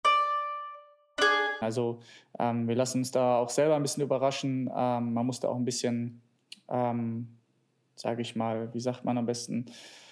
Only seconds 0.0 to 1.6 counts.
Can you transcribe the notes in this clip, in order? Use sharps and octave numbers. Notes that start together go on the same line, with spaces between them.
D5
D4 G#4